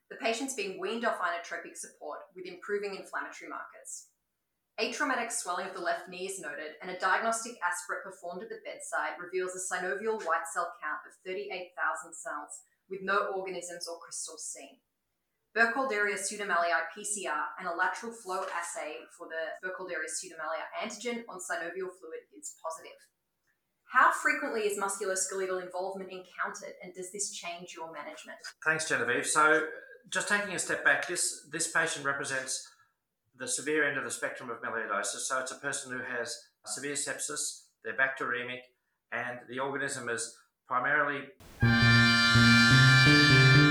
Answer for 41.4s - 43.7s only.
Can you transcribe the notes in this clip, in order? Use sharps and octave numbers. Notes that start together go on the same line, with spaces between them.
A#2 F4 D5 G5
A#2
A#2
C3
D3
C3
D3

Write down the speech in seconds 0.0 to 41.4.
the patient's being weaned off inotropic support with improving inflammatory markers. Atraumatic swelling of the left knee is noted, and a diagnostic aspirate performed at the bedside reveals a synovial white cell count of 38,000 cells with no organisms or crystals seen. Burkholderia pseudomallei PCR and a lateral flow assay for the Burkholderia pseudomallei antigen on synovial fluid is positive. How frequently is musculoskeletal involvement encountered, and does this change your management? Thanks, Genevieve. So, just taking a step back, this this patient represents the severe end of the spectrum of melioidosis. So it's a person who has severe sepsis, they're bacteremic, and the organism has primarily